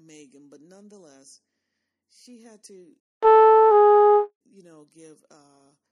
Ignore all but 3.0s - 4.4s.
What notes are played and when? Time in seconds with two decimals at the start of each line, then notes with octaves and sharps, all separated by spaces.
3.24 A4
3.71 G#4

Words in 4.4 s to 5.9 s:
you know, give uh,